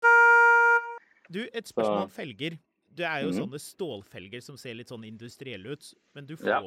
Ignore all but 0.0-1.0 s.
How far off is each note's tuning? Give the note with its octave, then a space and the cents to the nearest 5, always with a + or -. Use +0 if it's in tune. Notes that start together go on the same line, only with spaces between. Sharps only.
A#4 +15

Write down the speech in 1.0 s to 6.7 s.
Du, et spørsmål om felger. Det er jo mm. sånne stålfelger som ser litt sånn industrielle ut, men du får ja.